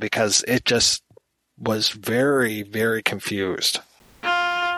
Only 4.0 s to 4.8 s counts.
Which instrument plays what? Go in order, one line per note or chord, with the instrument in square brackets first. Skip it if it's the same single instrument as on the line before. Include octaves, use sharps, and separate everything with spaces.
[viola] F4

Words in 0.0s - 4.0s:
Because it just was very, very confused.